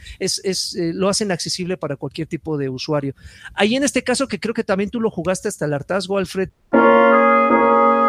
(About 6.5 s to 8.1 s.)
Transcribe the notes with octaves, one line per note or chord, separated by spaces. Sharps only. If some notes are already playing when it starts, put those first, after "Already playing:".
A#3 C#4 F4
G#4
A#3 C#4 G#4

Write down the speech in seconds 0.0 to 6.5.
es, eh, lo hacen accesible para cualquier tipo de usuario. Ahí en este caso, que creo que también tú lo jugaste hasta el hartazgo, Alfred,